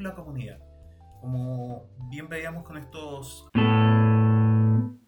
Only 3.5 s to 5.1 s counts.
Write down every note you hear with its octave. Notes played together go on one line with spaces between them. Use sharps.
A2 B3 A4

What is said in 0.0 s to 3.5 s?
y la comunidad. Como bien veíamos con estos